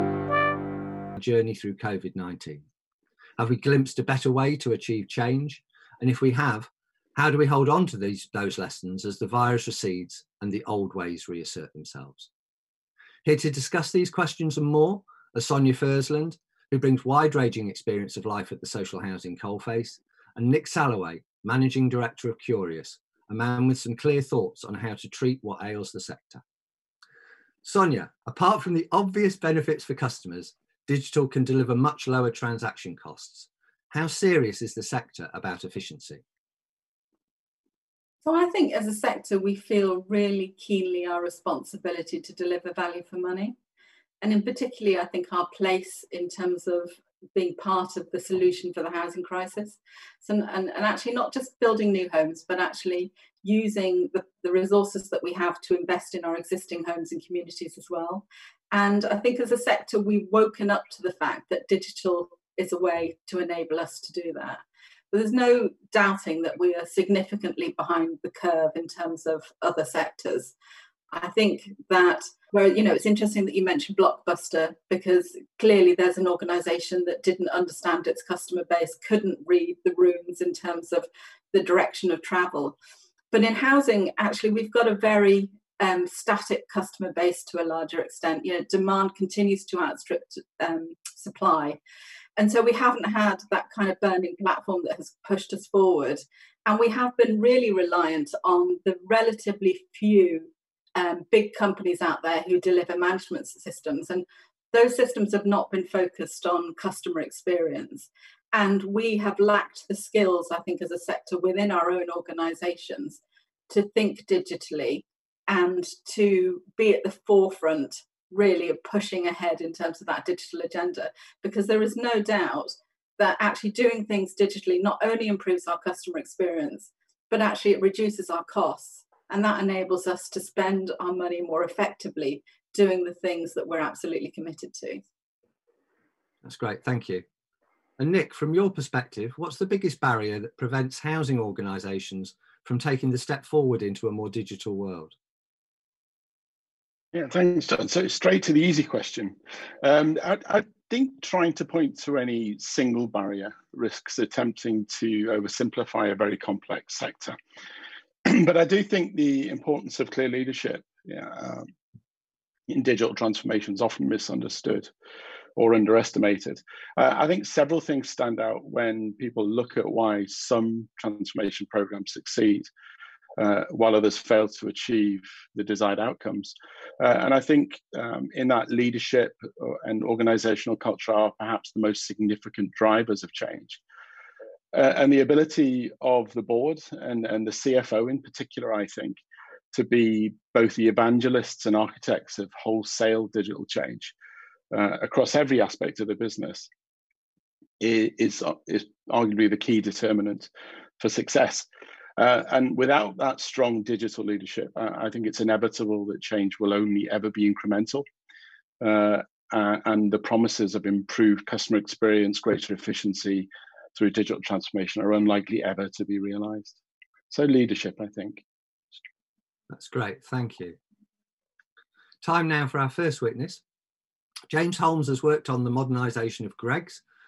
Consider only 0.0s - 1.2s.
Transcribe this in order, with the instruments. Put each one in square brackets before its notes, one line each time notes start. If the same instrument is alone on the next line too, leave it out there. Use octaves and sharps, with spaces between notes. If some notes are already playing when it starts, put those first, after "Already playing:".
Already playing: [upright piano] G1 G2 G3 F4
[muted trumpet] D5